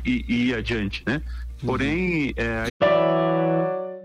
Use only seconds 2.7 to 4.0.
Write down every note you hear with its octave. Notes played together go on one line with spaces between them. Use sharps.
E3 F#3 D5 E5 B5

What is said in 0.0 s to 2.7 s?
e, ir adiante, né? Uhum. Porém, é, a